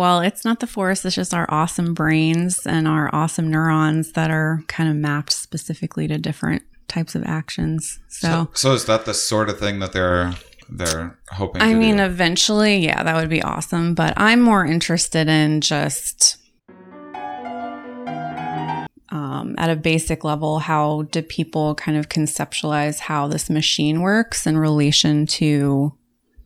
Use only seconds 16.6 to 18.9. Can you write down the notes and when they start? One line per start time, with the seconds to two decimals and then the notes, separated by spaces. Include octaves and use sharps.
16.68 F#3
16.91 D4
17.14 D4 F#5 G#5
17.37 B3
17.45 F5
17.60 D4
17.83 B3
18.06 D#3 F5 G5
18.30 E2
18.37 F#5 G#5
18.53 D#3 A#5
18.68 G5 A5